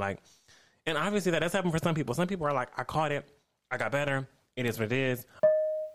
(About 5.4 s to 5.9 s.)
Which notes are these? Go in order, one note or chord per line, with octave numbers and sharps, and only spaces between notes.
D#5